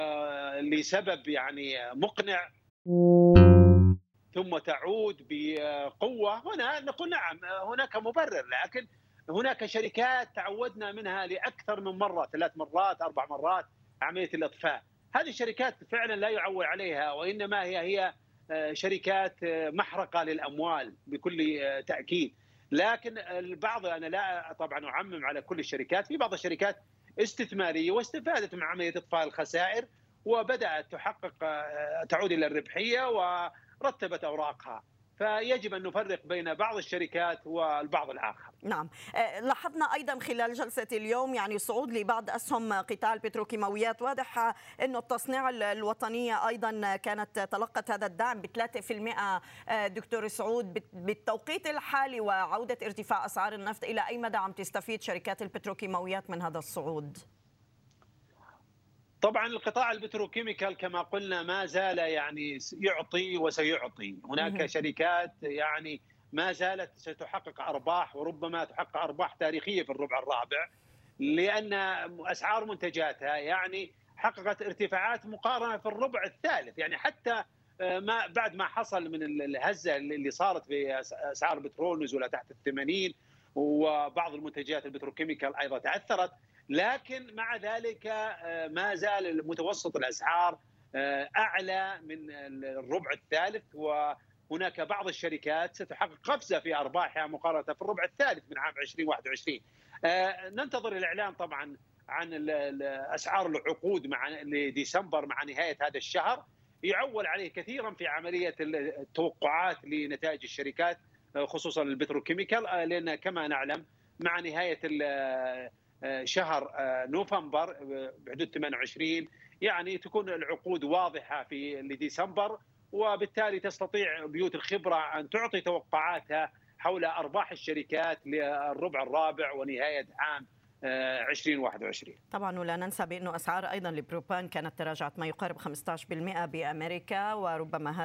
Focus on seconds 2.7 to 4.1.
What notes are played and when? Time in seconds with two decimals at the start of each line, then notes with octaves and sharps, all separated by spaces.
2.88 F3
3.35 F#2